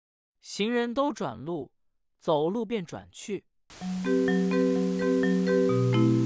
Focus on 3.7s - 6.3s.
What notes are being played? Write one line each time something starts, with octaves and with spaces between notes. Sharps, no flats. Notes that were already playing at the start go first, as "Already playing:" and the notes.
F#3
C4 G4 B4
F#3
C4 G4 B4
F#3
C4 G4 B4
F#3
C4 G4 B4
B2
A3 C4 E4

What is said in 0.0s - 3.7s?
行人都转路，走路便转去，